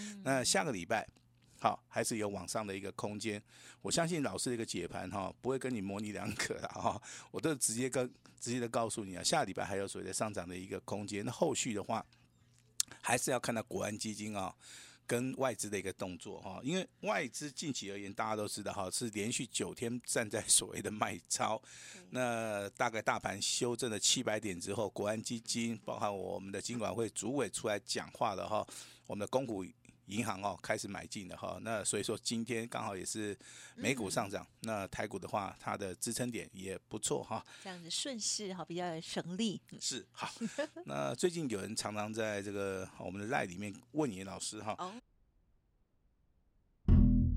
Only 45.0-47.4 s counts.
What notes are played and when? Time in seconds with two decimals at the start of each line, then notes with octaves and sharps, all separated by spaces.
46.88 E1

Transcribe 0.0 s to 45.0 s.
那下个礼拜，好，还是有往上的一个空间。我相信老师的一个解盘哈，不会跟你模棱两可的哈。我都直接跟直接的告诉你啊，下礼拜还有所谓的上涨的一个空间。那后续的话，还是要看到国安基金啊。跟外资的一个动作哈，因为外资近期而言，大家都知道哈，是连续九天站在所谓的卖超，那大概大盘修正了七百点之后，国安基金包含我们的金管会主委出来讲话了哈，我们的公股。银行哦开始买进的哈，那所以说今天刚好也是美股上涨，那台股的话它的支撑点也不错哈。这样子顺势哈比较省力。是好，那最近有人常常在这个我们的赖里面问严老师哈，